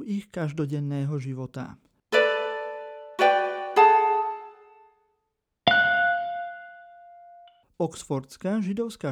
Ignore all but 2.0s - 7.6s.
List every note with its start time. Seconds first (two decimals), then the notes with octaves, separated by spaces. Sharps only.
2.12 A4 B4 D5
3.19 F#4 B4 D5 G5
3.76 G#4 A4 F#5 A5
5.68 F5 F#6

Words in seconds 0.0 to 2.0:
ich každodenného života.